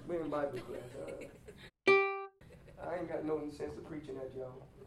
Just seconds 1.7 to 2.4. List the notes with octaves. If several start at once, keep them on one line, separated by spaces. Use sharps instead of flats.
G4